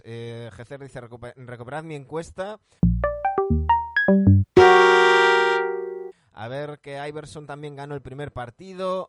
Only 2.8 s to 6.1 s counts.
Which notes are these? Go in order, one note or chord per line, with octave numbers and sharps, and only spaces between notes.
A#1
D5
G5
G4
D#2
A#5
G#6
G3
G2
F#4 G4 A#4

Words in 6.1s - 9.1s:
A ver que Iverson también ganó el primer partido.